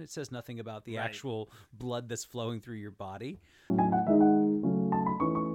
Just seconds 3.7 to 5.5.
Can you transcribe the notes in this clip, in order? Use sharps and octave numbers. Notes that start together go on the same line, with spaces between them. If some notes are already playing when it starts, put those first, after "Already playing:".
Already playing: A2 F#3 C#4
G#5
F#5
D#3 G#3 D#4 E5
F#5
C#3 F#3 A3 C#4
A5
B5
E3 A3 C#4 C#6
C#6